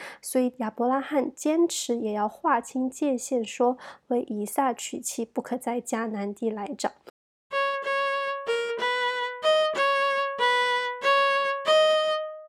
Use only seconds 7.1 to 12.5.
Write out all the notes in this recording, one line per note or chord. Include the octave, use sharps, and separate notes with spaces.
C#5
C#5
A#4
B4
D#5
C#5
B4
C#5
D#5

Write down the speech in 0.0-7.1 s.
所以亚伯拉罕坚持也要划清界限，说为以撒娶妻不可在迦南地来找，